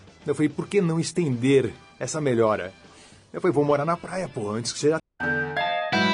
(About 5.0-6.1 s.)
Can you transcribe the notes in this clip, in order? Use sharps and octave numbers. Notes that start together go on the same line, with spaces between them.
E2 D3 G6
D#5 F5 A5 G#6
G#2 F#3 E4 B4 F#5 G6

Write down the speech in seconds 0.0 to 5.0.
Eu falei, por que não estender essa melhora? Eu falei, vou morar na praia, pô. Antes que seja